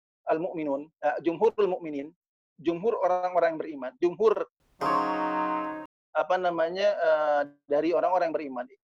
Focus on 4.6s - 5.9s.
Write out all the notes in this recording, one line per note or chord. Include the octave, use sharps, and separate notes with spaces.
C#3 F#3 D#4 C5 C#5